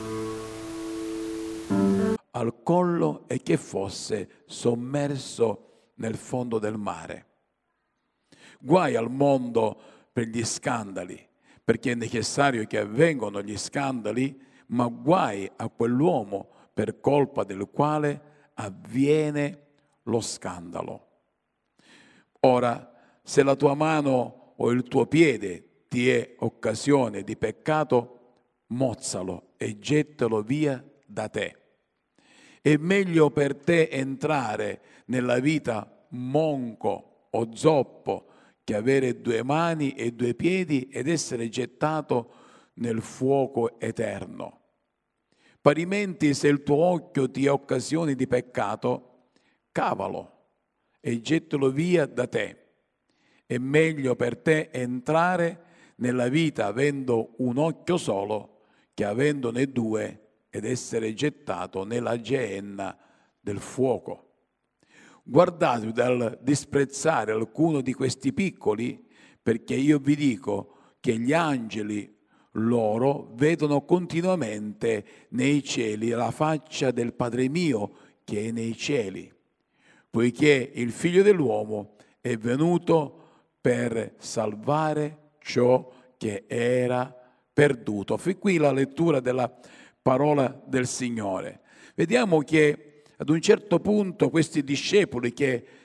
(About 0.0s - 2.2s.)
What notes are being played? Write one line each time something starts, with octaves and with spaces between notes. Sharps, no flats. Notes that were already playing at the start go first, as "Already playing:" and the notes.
Already playing: A2 A3
G2 G3
A3